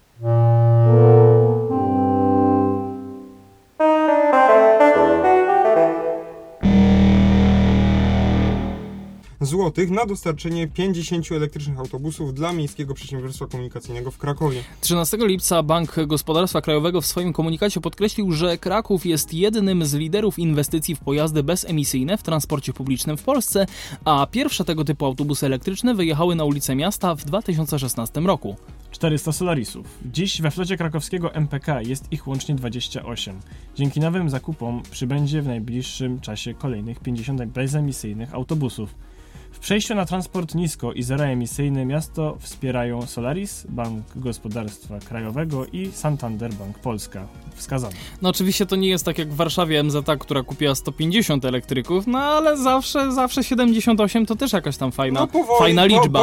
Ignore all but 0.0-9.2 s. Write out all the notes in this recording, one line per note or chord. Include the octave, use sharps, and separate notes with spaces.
A#2
A#3 B3 A4
G2 C4
D#4
D4
C4
A3
D4
E2
F#4
G4
A3
E3
D#1 G3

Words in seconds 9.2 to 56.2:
złotych na dostarczenie 50 elektrycznych autobusów dla Miejskiego Przedsiębiorstwa Komunikacyjnego w Krakowie. 13 lipca Bank Gospodarstwa Krajowego w swoim komunikacie podkreślił, że Kraków jest jednym z liderów inwestycji w pojazdy bezemisyjne w transporcie publicznym w Polsce, a pierwsze tego typu autobusy elektryczne wyjechały na ulicę miasta w 2016 roku. 400 Solarisów. Dziś we flocie krakowskiego MPK jest ich łącznie 28. Dzięki nowym zakupom przybędzie w najbliższym czasie kolejnych 50 bezemisyjnych autobusów. W przejściu na transport nisko i zeroemisyjny miasto wspierają Solaris, Bank Gospodarstwa Krajowego i Santander Bank Polska. Wskazane. No oczywiście to nie jest tak jak w Warszawie MZA, która kupiła 150 elektryków, no ale zawsze, zawsze 78 to też jakaś tam fajna, No powoli, fajna liczba.